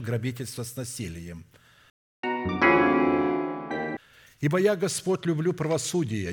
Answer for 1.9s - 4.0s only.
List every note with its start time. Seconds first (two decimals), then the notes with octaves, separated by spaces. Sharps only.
2.23 B2 F#4 A#5
2.45 G1 F#2 D6
2.62 D2 E3 C4 C#4 F4 G#4
3.71 D#2 G5 B6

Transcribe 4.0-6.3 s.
Ибо я, Господь, люблю правосудие,